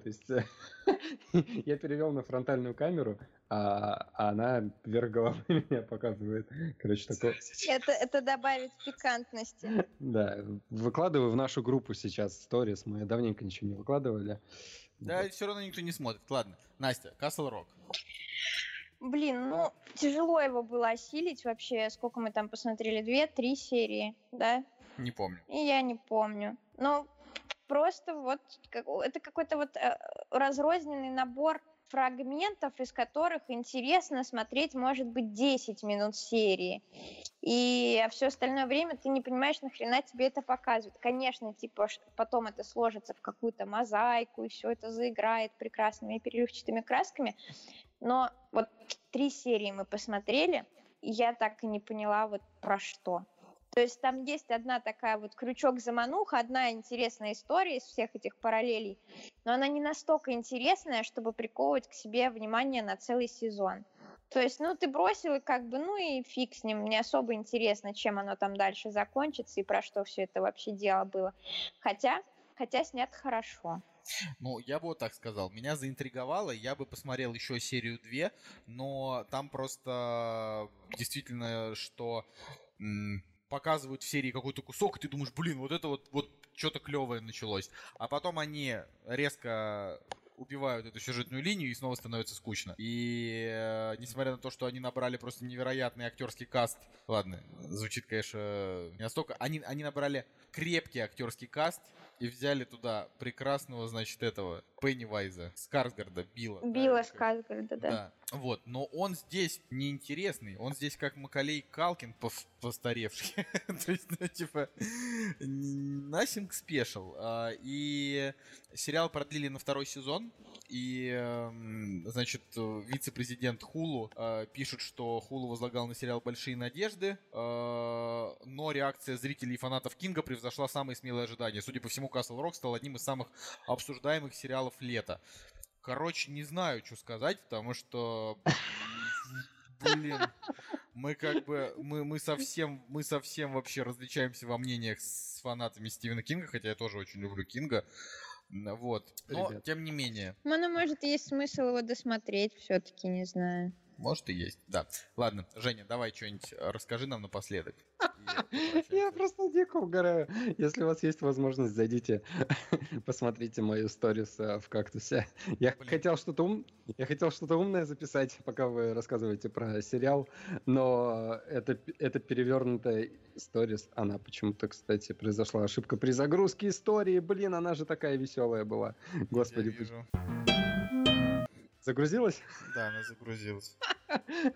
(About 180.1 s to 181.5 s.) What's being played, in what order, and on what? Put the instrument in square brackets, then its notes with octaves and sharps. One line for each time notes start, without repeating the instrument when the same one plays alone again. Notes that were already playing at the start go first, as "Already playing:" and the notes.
[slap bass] F2
A#2 E3 A#3
[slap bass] G1 D2 G#2 [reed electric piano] F#3 G3 [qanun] E5 G5
[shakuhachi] C4
[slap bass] C2 G2 [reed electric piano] B2 E3 A#3 [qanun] D#5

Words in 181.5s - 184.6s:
загрузилась? Да, она загрузилась.